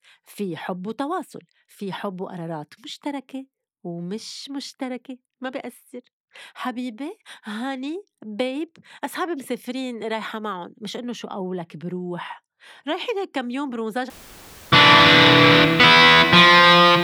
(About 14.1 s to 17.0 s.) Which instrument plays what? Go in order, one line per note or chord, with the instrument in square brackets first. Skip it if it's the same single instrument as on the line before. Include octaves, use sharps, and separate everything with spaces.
[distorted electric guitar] E3 D4
B3 E4
F3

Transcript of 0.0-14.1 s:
في حب وتواصل في حب وقرارات مشتركة ومش مشتركة ما بأثر حبيبي honey babe أصحابي مسافرين رايحة معهم مش إنه شو قولك بروح. رايحين هيك كم يوم bronzage